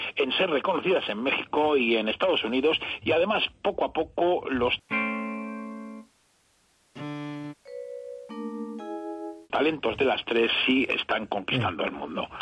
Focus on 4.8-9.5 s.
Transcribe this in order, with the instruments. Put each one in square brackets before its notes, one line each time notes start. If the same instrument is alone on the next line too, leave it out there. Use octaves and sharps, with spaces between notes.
[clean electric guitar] A3 C#4 C5 G5
[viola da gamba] D3
[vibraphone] B4 C#5
A3 A#3 D4 A#4
E4 G#4 D#5 G#5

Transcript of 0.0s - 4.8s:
en ser reconocidas en México y en Estados Unidos y además poco a poco los